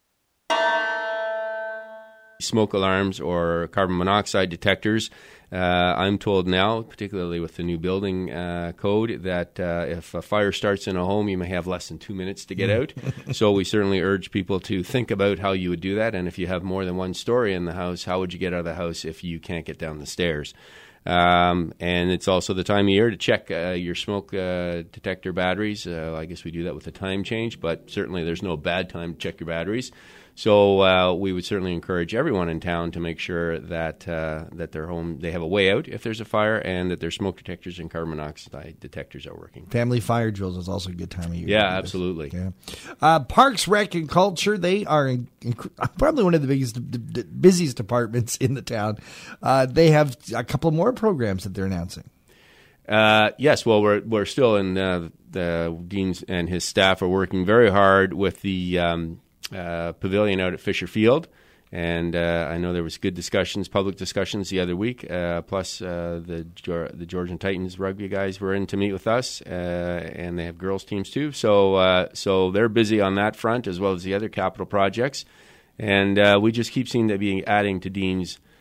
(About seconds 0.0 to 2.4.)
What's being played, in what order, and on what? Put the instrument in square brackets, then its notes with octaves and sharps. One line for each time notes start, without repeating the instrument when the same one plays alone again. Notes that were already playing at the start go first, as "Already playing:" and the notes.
[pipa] A3 A#3 A#5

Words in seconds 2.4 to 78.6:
smoke alarms or carbon monoxide detectors. Uh, I'm told now, particularly with the new building uh, code, that uh, if a fire starts in a home, you may have less than two minutes to get out. so we certainly urge people to think about how you would do that. And if you have more than one story in the house, how would you get out of the house if you can't get down the stairs? Um, and it's also the time of year to check uh, your smoke uh, detector batteries. Uh, I guess we do that with a time change, but certainly there's no bad time to check your batteries. So uh, we would certainly encourage everyone in town to make sure that uh, that their home they have a way out if there's a fire, and that their smoke detectors and carbon monoxide detectors are working. Family fire drills is also a good time of year. Yeah, absolutely. Yeah. Uh, Parks, Rec, and Culture they are in, probably one of the biggest, d- d- busiest departments in the town. Uh, they have a couple more programs that they're announcing. Uh, yes, well, we're we're still in uh, the deans and his staff are working very hard with the um, uh, pavilion out at Fisher Field. And uh, I know there was good discussions, public discussions the other week. Uh, plus, uh, the the Georgian Titans rugby guys were in to meet with us, and they have girls teams too. So, so they're busy on that front as well as the other capital projects. And we just keep seeing to be adding to Dean's